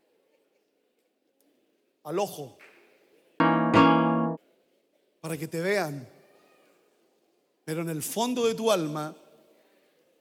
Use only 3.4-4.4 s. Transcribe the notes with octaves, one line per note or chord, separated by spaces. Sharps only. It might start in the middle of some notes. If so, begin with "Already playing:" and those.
Already playing: E3 A#3 C#4 D#4
E3 A#3 C#4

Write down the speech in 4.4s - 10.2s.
Para que te vean. Pero en el fondo de tu alma.